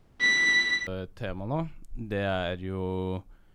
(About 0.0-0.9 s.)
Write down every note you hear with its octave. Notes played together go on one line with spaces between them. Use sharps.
B6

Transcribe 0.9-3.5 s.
tema nå. Det er jo